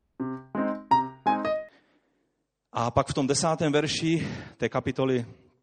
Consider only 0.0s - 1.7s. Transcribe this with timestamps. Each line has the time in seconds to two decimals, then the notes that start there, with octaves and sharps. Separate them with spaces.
0.20 C3
0.55 G#3 C4 D#4
0.91 C3 A#5
1.26 G#3 C4 D#4 G#5
1.45 D#5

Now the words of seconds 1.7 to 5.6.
A pak v tom desátém verši té kapitoly